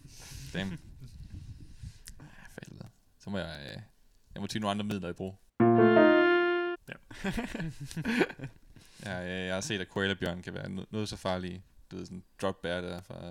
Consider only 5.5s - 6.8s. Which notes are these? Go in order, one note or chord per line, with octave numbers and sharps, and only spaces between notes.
A#2
A3 F4
D#4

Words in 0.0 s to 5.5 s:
Damn. Ah, helvede. Så må jeg... Øh, jeg må tage nogle andre midler i brug.